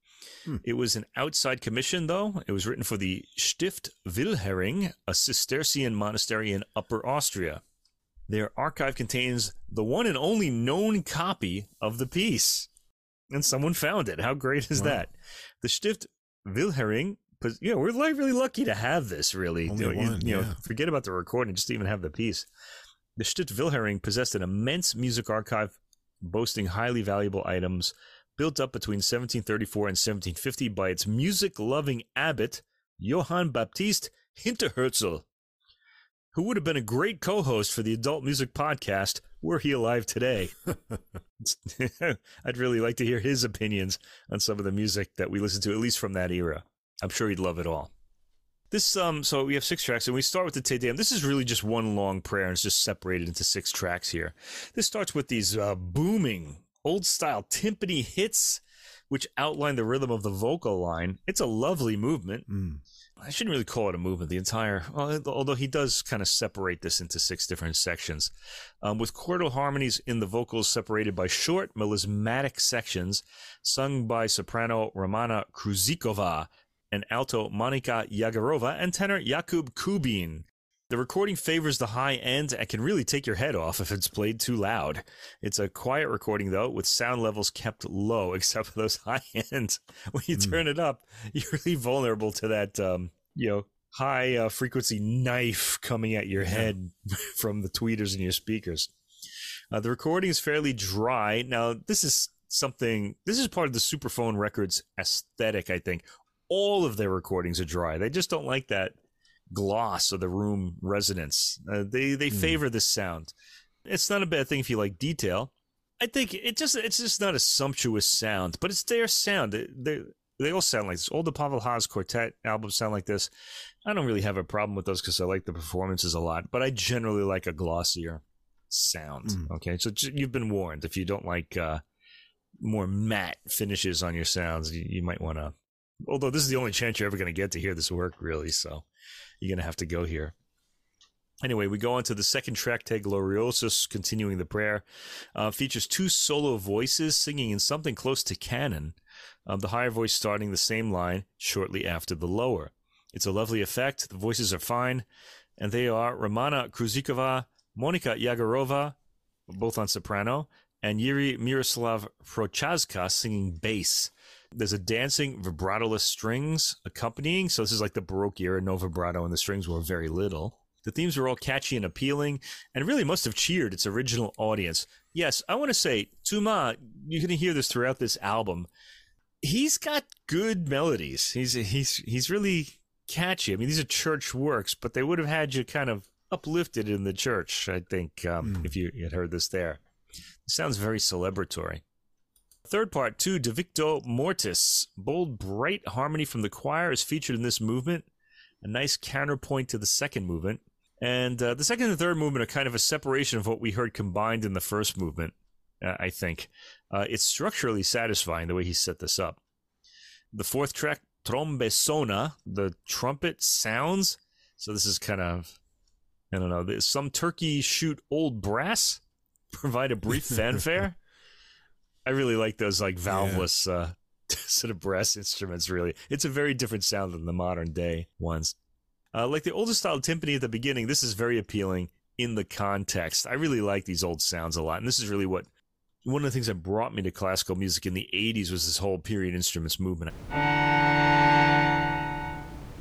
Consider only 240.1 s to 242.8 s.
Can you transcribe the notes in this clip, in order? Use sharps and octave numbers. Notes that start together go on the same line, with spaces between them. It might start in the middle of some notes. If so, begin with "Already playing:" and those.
D3 E3 F#5 A5 A#5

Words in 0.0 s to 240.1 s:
Hmm. It was an outside commission, though. It was written for the Stift Wilhering, a Cistercian monastery in Upper Austria. Their archive contains the one and only known copy of the piece. And someone found it. How great is Wow. that? The Stift Wilhering, you know, we're like really lucky to have this, really. Only you know, one, you know, yeah. forget about the recording, just even have the piece. The Stift Wilhering possessed an immense music archive boasting highly valuable items built up between 1734 and 1750 by its music loving abbot, Johann Baptist Hinterherzl, who would have been a great co host for the Adult Music Podcast were he alive today. I'd really like to hear his opinions on some of the music that we listen to, at least from that era. I'm sure he'd love it all. This um, so we have six tracks, and we start with the Te Deum. This is really just one long prayer, and it's just separated into six tracks here. This starts with these uh, booming, old style timpani hits, which outline the rhythm of the vocal line. It's a lovely movement. Mm. I shouldn't really call it a movement. The entire, well, although he does kind of separate this into six different sections, um, with chordal harmonies in the vocals separated by short melismatic sections, sung by soprano Romana Kruzikova and alto Monika Jagerova and tenor Jakub Kubin. The recording favors the high end and can really take your head off if it's played too loud. It's a quiet recording though, with sound levels kept low, except for those high ends. When you turn it up, you're really vulnerable to that, um, you know, high uh, frequency knife coming at your head from the tweeters in your speakers. Uh, the recording is fairly dry. Now, this is something, this is part of the Supraphon Records aesthetic, I think. All of their recordings are dry. They just don't like that gloss of the room resonance. Uh, they they favor this sound. It's not a bad thing if you like detail. I think it just it's just not a sumptuous sound, but it's their sound. They they, they all sound like this. All the Pavel Haas quartet albums sound like this. I don't really have a problem with those because I like the performances a lot, but I generally like a glossier sound. Mm. Okay, so j- you've been warned. If you don't like uh, more matte finishes on your sounds, you, you might want to. Although this is the only chance you're ever going to get to hear this work, really. So you're going to have to go here. Anyway, we go on to the second track, Te Gloriosus, continuing the prayer. Uh, features two solo voices singing in something close to canon, um, the higher voice starting the same line shortly after the lower. It's a lovely effect. The voices are fine, and they are Romana Kruzikova, Monika Jagerova, both on soprano, and Jiri Miroslav Prochazka singing bass. There's a dancing vibratoless strings accompanying, so this is like the Baroque era, no vibrato, and the strings were very little. The themes were all catchy and appealing, and really must have cheered its original audience. Yes, I want to say, Tuma, you're going to hear this throughout this album. He's got good melodies. He's he's he's really catchy. I mean, these are church works, but they would have had you kind of uplifted in the church. I think um, if you had heard this there, it sounds very celebratory. Third part, two, De Victo Mortis. Bold, bright harmony from the choir is featured in this movement. A nice counterpoint to the second movement. And uh, the second and third movement are kind of a separation of what we heard combined in the first movement, uh, I think. Uh, it's structurally satisfying the way he set this up. The fourth track, Trombesona, the trumpet sounds. So this is kind of, I don't know, some turkey shoot old brass, provide a brief fanfare. I really like those like valveless yeah. uh, sort of brass instruments. Really, it's a very different sound than the modern day ones. Uh, like the older style timpani at the beginning, this is very appealing in the context. I really like these old sounds a lot, and this is really what one of the things that brought me to classical music in the 80s was this whole period instruments movement.